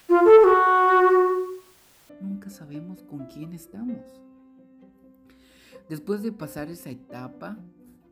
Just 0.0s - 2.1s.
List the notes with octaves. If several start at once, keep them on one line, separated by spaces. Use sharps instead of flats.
F4
A4
A4
F#4